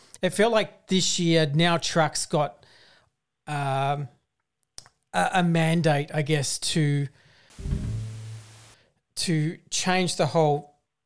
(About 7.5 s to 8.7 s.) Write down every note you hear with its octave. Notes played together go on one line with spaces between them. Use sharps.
G2
C#3
G3
G#3
A2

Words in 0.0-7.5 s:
It felt like this year now trucks got um, a, a mandate, I guess, to